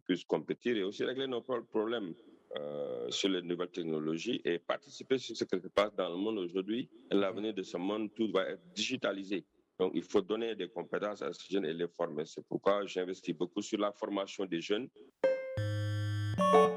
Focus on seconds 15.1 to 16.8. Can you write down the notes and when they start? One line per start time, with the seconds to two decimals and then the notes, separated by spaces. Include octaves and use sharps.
15.24 C5
15.57 G#2
16.38 F#3 D5 C#6
16.53 A4 F#5 G#5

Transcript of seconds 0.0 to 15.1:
puissent compétir et aussi régler nos problèmes euh, sur les nouvelles technologies et participer sur ce qui se passe dans le monde aujourd'hui. L'avenir de ce monde, tout va être digitalisé. Donc, il faut donner des compétences à ces jeunes et les former. C'est pourquoi j'investis beaucoup sur la formation des jeunes